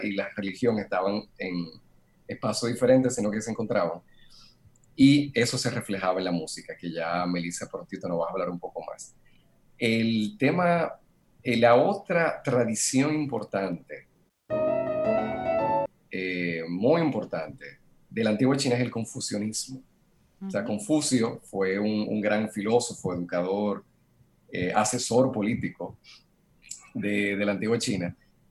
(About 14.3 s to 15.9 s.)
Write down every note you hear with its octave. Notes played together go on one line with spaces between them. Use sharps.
C3 F#3 A3 D#4 D#5
E5
D#5
C3 F#3 A3 D#4 E5
F#5
F#5
E5
D#3 F#3 C#4 E4 A5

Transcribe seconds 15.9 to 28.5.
eh, muy importante, de la antigua China es el confucianismo. O sea, Confucio fue un, gran filósofo, educador, eh, asesor político de, la antigua China,